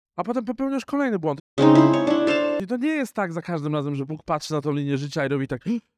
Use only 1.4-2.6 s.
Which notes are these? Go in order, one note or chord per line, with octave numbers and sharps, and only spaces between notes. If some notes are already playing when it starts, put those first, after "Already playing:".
C#3 G#3 C4 D#4
E4 C5
C#5
D4 E4
A4 C5 F5 A5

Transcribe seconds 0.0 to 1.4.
A potem popełniasz kolejny błąd.